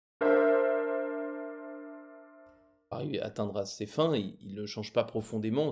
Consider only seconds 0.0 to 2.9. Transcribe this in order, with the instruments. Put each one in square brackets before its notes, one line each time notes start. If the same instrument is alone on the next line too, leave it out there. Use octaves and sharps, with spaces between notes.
[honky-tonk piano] D4 A#4 C5 E5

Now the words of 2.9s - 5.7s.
arriver atteindre ses fins. Il ne change pas profondément.